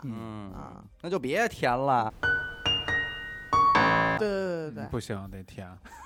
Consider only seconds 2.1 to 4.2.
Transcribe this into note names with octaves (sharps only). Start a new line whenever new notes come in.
F#6
F7
A#6
C#6
A1